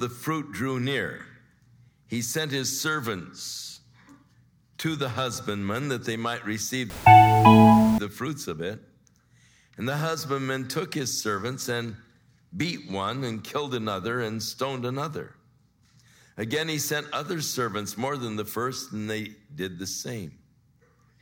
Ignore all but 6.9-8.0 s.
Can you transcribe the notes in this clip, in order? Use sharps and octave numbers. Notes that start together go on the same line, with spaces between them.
A2 F#5 A5
A3 G#5 B5